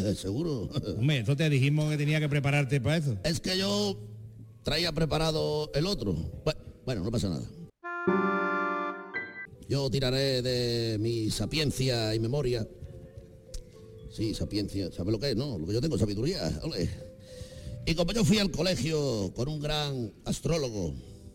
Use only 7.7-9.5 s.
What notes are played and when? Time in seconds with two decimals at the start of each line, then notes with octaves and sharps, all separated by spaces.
7.84 F4
8.07 F#3 G3 D4 F4 D6
9.14 G6 B6